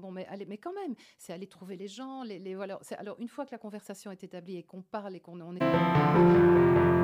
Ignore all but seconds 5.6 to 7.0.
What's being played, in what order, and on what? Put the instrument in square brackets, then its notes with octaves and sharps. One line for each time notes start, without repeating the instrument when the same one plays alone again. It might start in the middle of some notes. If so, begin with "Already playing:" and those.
Already playing: [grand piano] D3 F3 C4 E4
F3
D3
[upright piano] F3 [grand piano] G3
[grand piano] F2
C3
F2